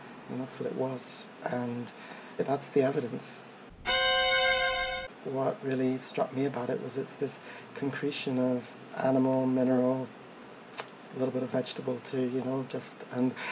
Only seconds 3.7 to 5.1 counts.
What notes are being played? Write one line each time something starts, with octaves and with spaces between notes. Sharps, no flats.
C5 F#5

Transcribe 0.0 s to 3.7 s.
I mean that's what it was. And that's the evidence.